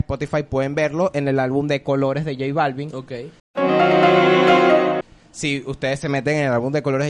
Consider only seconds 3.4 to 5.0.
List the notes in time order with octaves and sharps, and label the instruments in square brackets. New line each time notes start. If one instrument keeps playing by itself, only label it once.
[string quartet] D#3 F#3 C4 [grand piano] C#4 C#5
[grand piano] D#4 D#5
F4 F5
D#4 D#5
F4 F5
F4 F5
D#4 D#5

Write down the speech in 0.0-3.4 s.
Spotify pueden verlo en el álbum de colores de J Balvin. Ok.